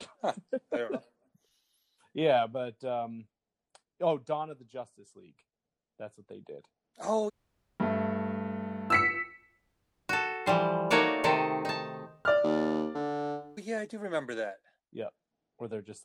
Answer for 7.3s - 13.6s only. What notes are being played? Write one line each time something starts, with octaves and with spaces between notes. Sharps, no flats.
G2 A3
E6 B6 C#7
F#4 A4
E3 F3 G3 C5
A3 A#3 D#4 F#4 C#5 D5
C3 D#3 D#4 A4
D#4 A5
D5 F6
D#2
D3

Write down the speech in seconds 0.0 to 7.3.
I don't know. Yeah, but um oh, Dawn of the Justice League. That's what they did. Oh